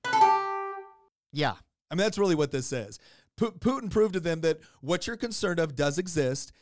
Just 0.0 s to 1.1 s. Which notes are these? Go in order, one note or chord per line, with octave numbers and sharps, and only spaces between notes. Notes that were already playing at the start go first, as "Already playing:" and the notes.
B4
A4
G4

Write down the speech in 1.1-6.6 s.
Yeah. I mean, that's really what this is. Pu- Putin proved to them that what you're concerned of does exist.